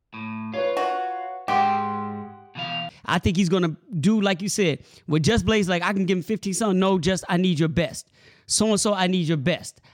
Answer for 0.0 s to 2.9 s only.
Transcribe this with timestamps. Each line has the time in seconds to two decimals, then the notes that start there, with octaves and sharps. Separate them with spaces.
0.14 A2
0.54 F4 B4 C#5
0.77 F#4
1.48 G#2 G#3 G4 F#5 C6 D7
2.55 B2 E3 F5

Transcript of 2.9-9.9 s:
I think he's gonna do like you said with Just Blaze. Like I can give him 15 songs. No, just I need your best. So and so, I need your best.